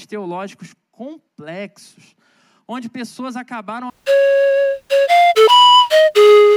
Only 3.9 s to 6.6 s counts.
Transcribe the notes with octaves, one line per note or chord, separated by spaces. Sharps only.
C#5
C#5
F5
A4
B5
D#5
G#4